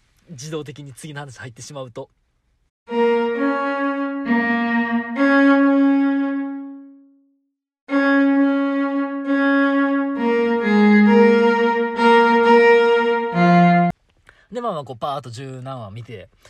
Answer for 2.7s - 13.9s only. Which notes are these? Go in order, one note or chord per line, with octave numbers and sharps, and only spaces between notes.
A#3 A#4
C#4
A#3
C#4
C#4
C#4
C#4
C#4
A#3 A#4
G#3 G#4
A#3 A#4
A#3 A#4
A#3 A#4
F3 F4